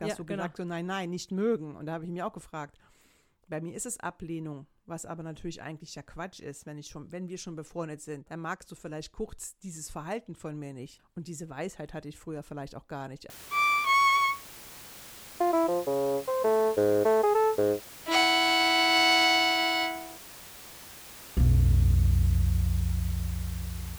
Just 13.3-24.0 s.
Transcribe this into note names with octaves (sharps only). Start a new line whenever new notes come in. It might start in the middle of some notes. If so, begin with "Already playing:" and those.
D6
C#6
F4
E4
F3
C#3
C5
A3
G#2
A3
G#4
A4
G#2
E4 F#5
B1 F2